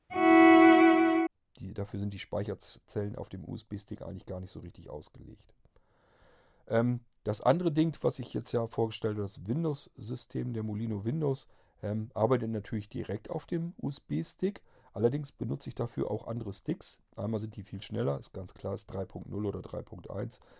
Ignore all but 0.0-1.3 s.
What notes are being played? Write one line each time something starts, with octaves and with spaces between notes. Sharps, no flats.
E4 F#4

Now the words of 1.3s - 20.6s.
die, dafür sind die Speicherzellen auf dem USB-Stick eigentlich gar nicht so richtig ausgelegt. Ähm, das andere Ding, was ich jetzt ja vorgestellt habe, das Windows-System, der Molino Windows, ähm, arbeitet natürlich direkt auf dem USB-Stick. Allerdings benutze ich dafür auch andere Sticks. Einmal sind die viel schneller, ist ganz klar, ist 3.0 oder 3.1.